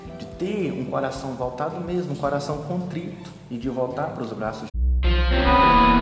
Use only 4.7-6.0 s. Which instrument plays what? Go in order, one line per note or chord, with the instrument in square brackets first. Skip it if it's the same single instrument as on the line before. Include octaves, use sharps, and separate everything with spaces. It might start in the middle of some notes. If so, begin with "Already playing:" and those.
[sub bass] B1
[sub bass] B1 [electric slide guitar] F3
[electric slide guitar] C4 C#4 G4
[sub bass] D#1 [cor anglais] B3
[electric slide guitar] E3 A#3 E4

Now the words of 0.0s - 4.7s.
de ter um coração voltado mesmo, um coração contrito e de voltar para os braços